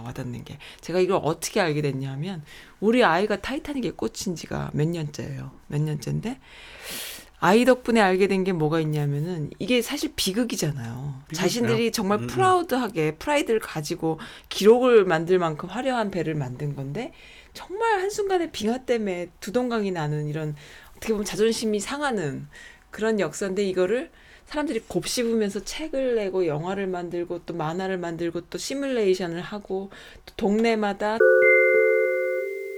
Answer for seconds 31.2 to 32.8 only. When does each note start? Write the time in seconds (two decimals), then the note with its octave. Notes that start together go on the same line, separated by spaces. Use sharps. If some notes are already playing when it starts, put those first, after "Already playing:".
Already playing: F#4 A4 C5 D6 F#6
31.42 A4 C7
31.74 A4
32.05 A4
32.38 G4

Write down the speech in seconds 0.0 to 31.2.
와닿는 게. 제가 이걸 어떻게 알게 됐냐면 우리 아이가 타이타닉에 꽂힌 지가 몇 년째예요. 몇 년째인데 아이 덕분에 알게 된게 뭐가 있냐면은 이게 사실 비극이잖아요. 비극이에요. 자신들이 정말 음, 음. proud하게 프라이드를 가지고 기록을 만들 만큼 화려한 배를 만든 건데 정말 한순간에 빙하 때문에 두동강이 나는 이런 어떻게 보면 자존심이 상하는 그런 역사인데 이거를 사람들이 곱씹으면서 책을 내고 영화를 만들고 또 만화를 만들고 또 시뮬레이션을 하고 또 동네마다